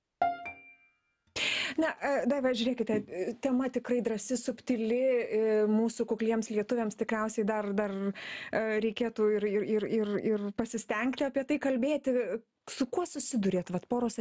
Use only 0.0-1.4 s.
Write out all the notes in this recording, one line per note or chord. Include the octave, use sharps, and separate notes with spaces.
F5
D7